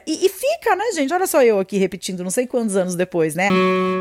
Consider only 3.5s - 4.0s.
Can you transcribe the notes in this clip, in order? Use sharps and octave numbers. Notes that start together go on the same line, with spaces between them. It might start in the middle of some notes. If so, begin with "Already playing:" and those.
Already playing: F#3